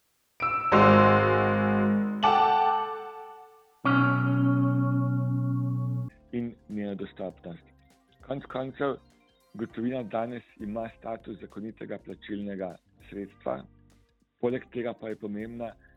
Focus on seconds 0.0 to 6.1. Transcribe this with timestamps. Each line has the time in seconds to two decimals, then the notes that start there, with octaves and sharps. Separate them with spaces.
0.40 E6 D7
0.72 G#1 G#3 F#4 C6 E6 F7
2.23 A4 F#5 G5 A5 D6 F#7
3.84 B1 C#4